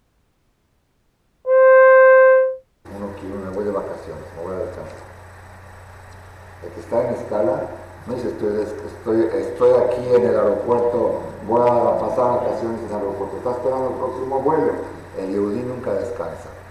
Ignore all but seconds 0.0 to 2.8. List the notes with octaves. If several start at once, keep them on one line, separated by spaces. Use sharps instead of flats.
C5